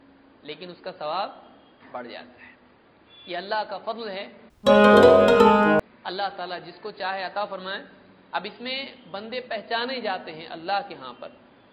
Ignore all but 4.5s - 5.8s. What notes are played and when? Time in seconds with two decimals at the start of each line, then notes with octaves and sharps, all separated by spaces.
4.66 G#3 C#5
4.84 C5
4.92 F#2
4.97 C5
5.03 B4
5.16 G#3
5.28 A#4
5.40 G#3 A4
5.64 D#3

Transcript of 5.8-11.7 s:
अल्लाह ताला जिसको चाहे अता फरमाए। अब इसमें बंदे पहचाने जाते हैं अल्लाह के यहाँ पर।